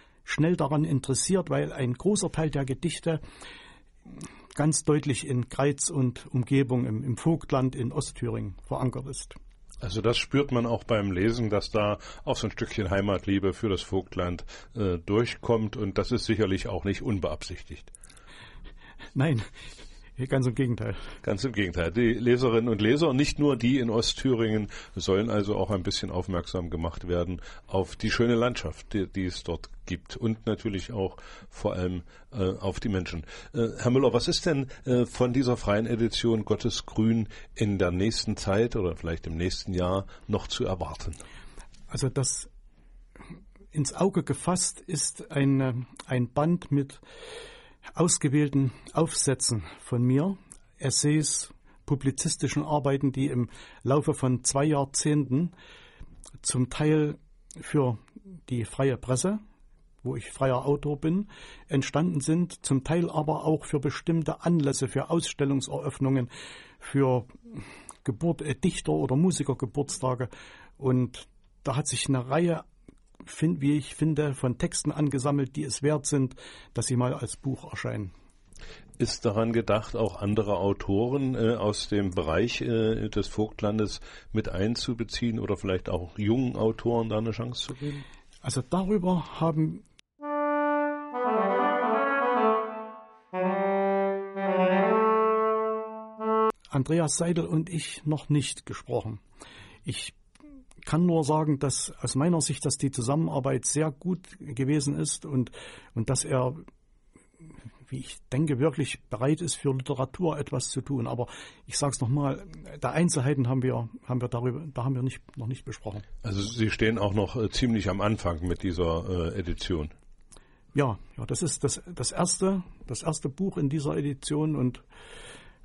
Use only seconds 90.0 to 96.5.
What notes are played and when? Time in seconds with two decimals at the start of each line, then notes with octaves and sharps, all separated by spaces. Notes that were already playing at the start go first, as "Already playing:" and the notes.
90.22 D4
91.13 B3
91.25 A3
91.37 G3
91.48 B3
91.59 D4
91.72 B3
91.83 A3
91.94 C#4
92.06 C#4
92.21 B3
92.36 A3
93.33 F#3
93.44 G3
94.36 G3
94.47 F#3
94.58 F#3
94.70 G3
94.81 A3
96.19 A3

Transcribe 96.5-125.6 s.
Andreas Seidel und ich noch nicht gesprochen. Ich kann nur sagen, dass aus meiner Sicht, dass die Zusammenarbeit sehr gut gewesen ist und, und dass er wie ich denke, wirklich bereit ist, für Literatur etwas zu tun. Aber ich sage es nochmal, der Einzelheiten haben wir, haben wir darüber, da haben wir nicht, noch nicht besprochen. Also Sie stehen auch noch äh, ziemlich am Anfang mit dieser äh, Edition. Ja, ja, das ist das, das erste, das erste Buch in dieser Edition und